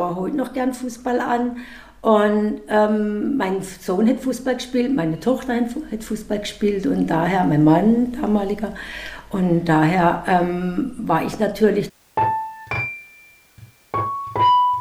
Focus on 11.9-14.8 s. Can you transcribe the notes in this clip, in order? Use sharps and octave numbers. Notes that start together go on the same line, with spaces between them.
A5
D7
C#6
B5